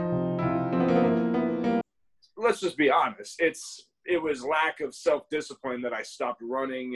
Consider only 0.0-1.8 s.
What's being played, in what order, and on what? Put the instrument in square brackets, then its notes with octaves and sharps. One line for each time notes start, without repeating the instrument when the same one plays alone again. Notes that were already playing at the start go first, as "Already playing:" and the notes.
Already playing: [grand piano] F3 [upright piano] D#4
[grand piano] C3
[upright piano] E4
[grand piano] C3 [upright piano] F4
[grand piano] F3 [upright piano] C4
[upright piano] B3
A#3
B3
[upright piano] A#3 [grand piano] E4
[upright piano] B3 [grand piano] E4
[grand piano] G3 [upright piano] A#3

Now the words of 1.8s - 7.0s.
let's just be honest, it's it was lack of self discipline that I stopped running